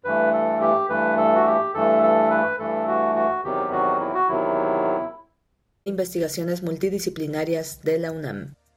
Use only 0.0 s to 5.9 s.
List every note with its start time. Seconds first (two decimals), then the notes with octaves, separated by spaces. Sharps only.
0.04 G2 E3 A3 B4
0.33 A4
0.61 G4
0.89 G2 E3 A3 B4
1.18 A4
1.35 F#4
1.46 G4
1.74 G2 E3 A3 A4
2.03 A4
2.31 B4
2.59 G2 E3 A3 A4
2.88 F#4
3.16 F#4
3.44 E2 C3 D#3 F#3 G4
3.72 F#4
4.00 E4
4.14 F#4
4.28 E2 C3 D#3 F#3 E4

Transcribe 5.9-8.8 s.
Investigaciones Multidisciplinarias de la UNAM